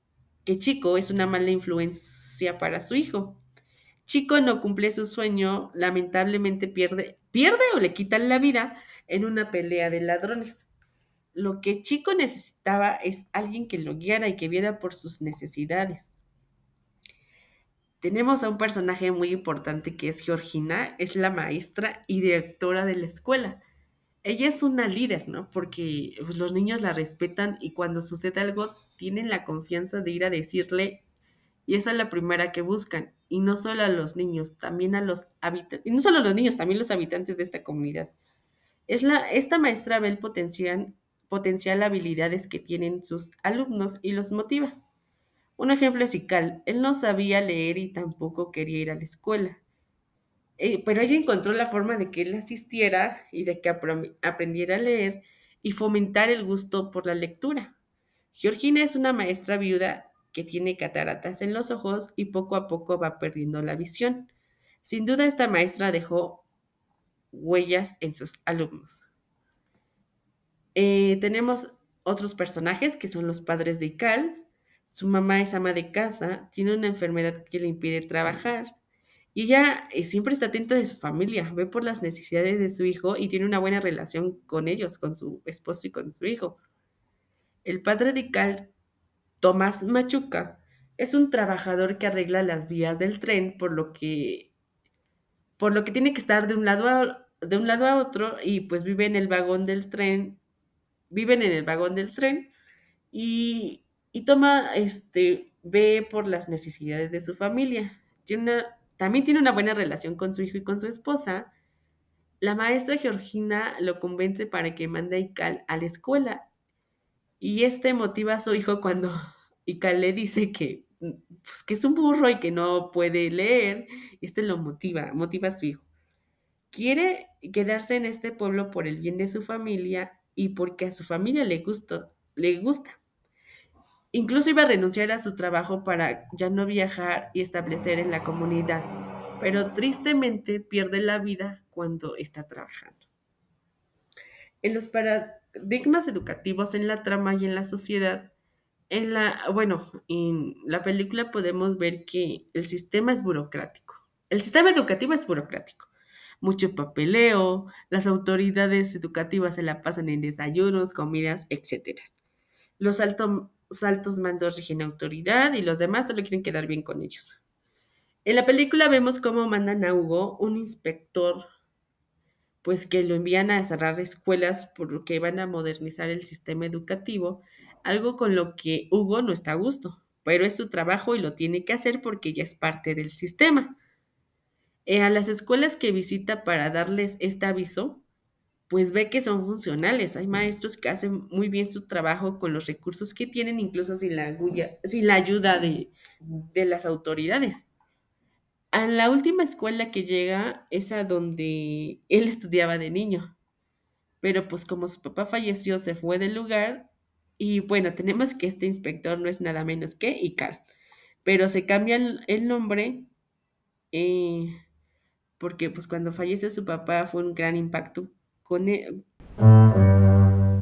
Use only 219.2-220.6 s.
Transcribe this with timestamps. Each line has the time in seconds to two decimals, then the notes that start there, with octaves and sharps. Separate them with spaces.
219.40 A2
219.76 G2